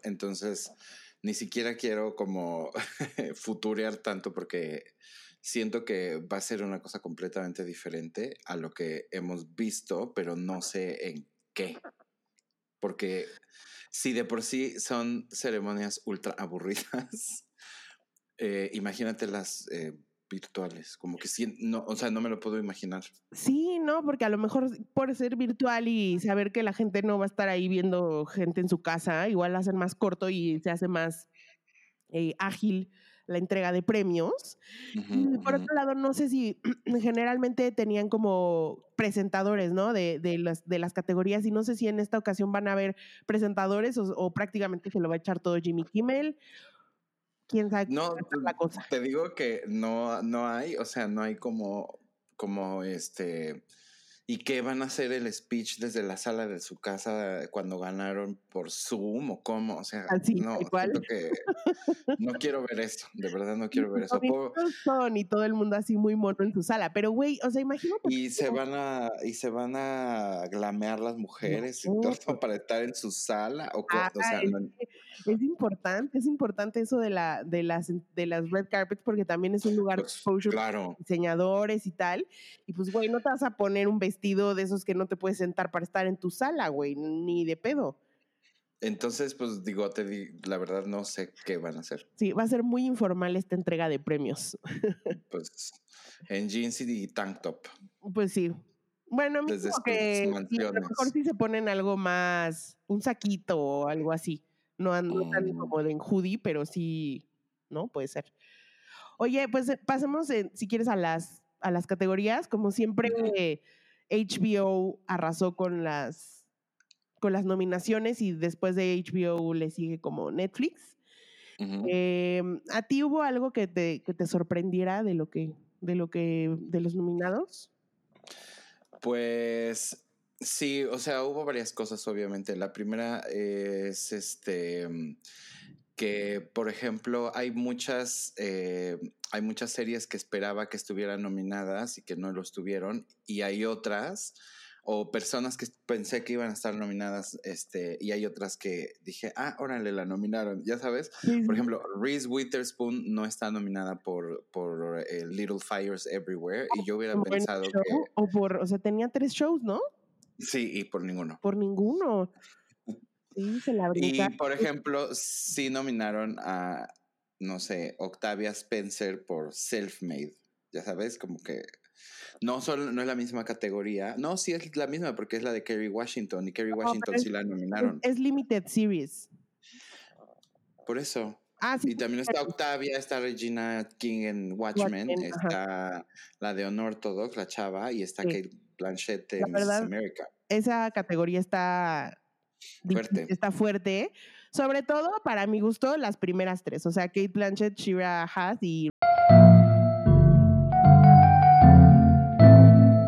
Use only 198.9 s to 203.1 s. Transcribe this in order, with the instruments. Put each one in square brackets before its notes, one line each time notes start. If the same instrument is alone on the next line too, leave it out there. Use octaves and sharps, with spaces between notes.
[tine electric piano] F5
F5
A2 F3 A#3 E5
G1 F#2 C#3 E3 A3
F#5
F#2 D3 G3 F5
F#5
G5
F#5
E2 C#3 F3 A3 C4 F5
A2 E3 A3 C4 E5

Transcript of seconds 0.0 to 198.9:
Entonces, ni siquiera quiero como futurear tanto porque siento que va a ser una cosa completamente diferente a lo que hemos visto, pero no sé en qué. Porque si de por sí son ceremonias ultra aburridas, eh, imagínate las eh, virtuales, como que sí, no, o sea, no me lo puedo imaginar. Sí, no, porque a lo mejor por ser virtual y saber que la gente no va a estar ahí viendo gente en su casa, igual hacen más corto y se hace más eh, ágil la entrega de premios. y por otro lado, no sé si generalmente tenían como presentadores, ¿no? De, de, las, de las categorías y no sé si en esta ocasión van a haber presentadores o, prácticamente se lo va a echar todo Jimmy Kimmel. ¿Quién sabe no, la cosa? Te digo que no, no hay, o sea, no hay como, como este ¿Y qué van a hacer el speech desde la sala de su casa cuando ganaron por Zoom o cómo? O sea, no, que no quiero ver eso, de verdad no quiero ver eso. Son y todo el mundo así muy mono en su sala, pero güey, o sea, imagínate. Y se van a y se van a glamear las mujeres y todo para estar en su sala o, o sea, es, importante, es importante eso de la de las de las red carpets porque también es un lugar de pues, exposure claro. diseñadores y tal, y pues güey, no te vas a poner un vestido vestido de esos que no te puedes sentar para estar en tu sala, güey, ni de pedo. Entonces, pues digo, te digo, la verdad no sé qué van a hacer. Sí, va a ser muy informal esta entrega de premios. Pues en jeans y tank top. Pues sí. Bueno, Desde que a lo mejor sí se ponen algo más, un saquito o algo así. No, tan mm. como en hoodie, pero sí, ¿no? Puede ser. Oye, pues eh, pasemos, si quieres, a las, a las categorías. Como siempre, HBO arrasó con las, con las nominaciones y después de HBO le sigue como Netflix. Em, ¿A ti hubo algo que te, que te sorprendiera de lo que, de lo que, de los nominados? Pues sí, o sea, hubo varias cosas, obviamente. La primera es este que, por ejemplo, hay muchas, eh, hay muchas series que esperaba que estuvieran nominadas y que no lo estuvieron, y hay otras, o personas que pensé que iban a estar nominadas, este, y hay otras que dije, ah, órale, la nominaron, ya sabes. Por ejemplo, Reese Witherspoon no está nominada por, por eh, Little Fires Everywhere, y yo hubiera pensado que... O por, o sea, tenía tres shows, ¿no? Sí, y por ninguno. Por ninguno. Y por ejemplo, sí nominaron a, no sé, Octavia Spencer por Self-Made. Ya sabes, como que no solo no es la misma categoría. No, sí es la misma porque es la de Kerry Washington y Kerry Washington sí la nominaron. Es, Limited Series. Por eso. Ah, y también está Octavia, está Regina King en Watchmen, está la de Unorthodox, la chava, y está Kate Blanchett en Miss America. Esa categoría está Está fuerte. Sobre todo, para mi gusto, las primeras tres. O sea, Kate Blanchett, Shira Haas y